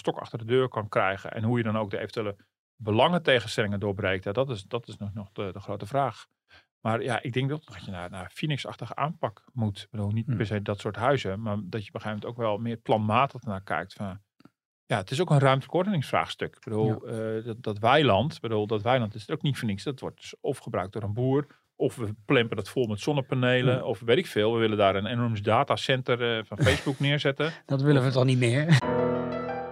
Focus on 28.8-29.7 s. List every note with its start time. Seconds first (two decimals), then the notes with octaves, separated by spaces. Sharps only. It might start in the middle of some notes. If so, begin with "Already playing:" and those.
28.81 E2 B2 A#3 B5
28.98 E5
29.15 D#5
29.32 E5
29.48 G5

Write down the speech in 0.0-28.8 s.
stok achter de deur kan krijgen en hoe je dan ook de eventuele belangentegenstellingen doorbreekt, ja, dat is, dat is nog, nog de, de grote vraag. Maar ja, ik denk dat dat je naar, naar Phoenix-achtige aanpak moet. Ik bedoel, niet Hm. per se dat soort huizen, maar dat je op een gegeven moment ook wel meer planmatig naar kijkt. Van, ja, het is ook een ruimtelijk ordeningsvraagstuk. Ik bedoel, eh, dat, dat weiland, bedoel, dat weiland is er ook niet voor niks. Dat wordt dus of gebruikt door een boer, of we plempen dat vol met zonnepanelen, of weet ik veel. We willen daar een enorm datacenter eh, van Facebook neerzetten. Dat willen we toch niet meer?